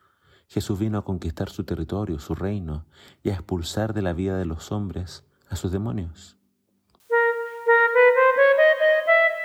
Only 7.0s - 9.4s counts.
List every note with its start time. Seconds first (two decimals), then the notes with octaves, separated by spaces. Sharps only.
7.10 A#4
7.67 A#4
7.94 B4
8.15 C5
8.37 C#5
8.57 D#5
8.80 D#5
9.07 E5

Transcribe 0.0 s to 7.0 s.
Jesús vino a conquistar su territorio, su reino, y a expulsar de la vida de los hombres a sus demonios.